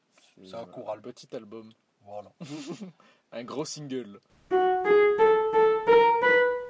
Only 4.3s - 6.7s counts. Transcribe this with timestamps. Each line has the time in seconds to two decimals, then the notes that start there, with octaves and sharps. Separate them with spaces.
4.51 F#4
4.85 G#4
5.19 A4
5.53 A4
5.87 A#4
6.22 B4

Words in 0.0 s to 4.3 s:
C'est un choral. petit album. Voilà. Un gros single.